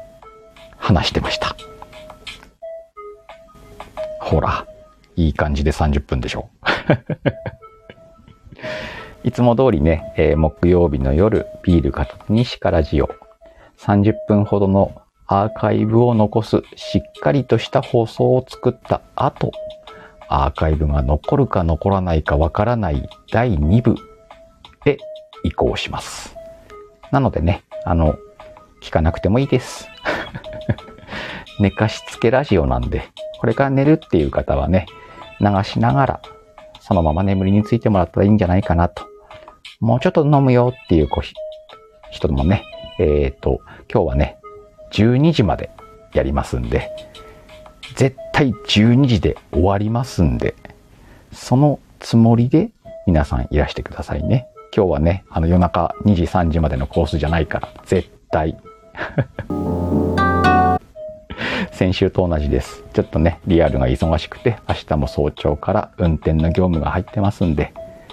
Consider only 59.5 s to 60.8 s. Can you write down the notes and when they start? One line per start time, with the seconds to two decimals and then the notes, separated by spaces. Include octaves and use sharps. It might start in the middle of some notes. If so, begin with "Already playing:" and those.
Already playing: F2 D3 F#3 A3 G#4
59.66 F2
59.91 D3 F#3 A3
60.18 F2 G4
60.44 D3 F#3 A3 F#4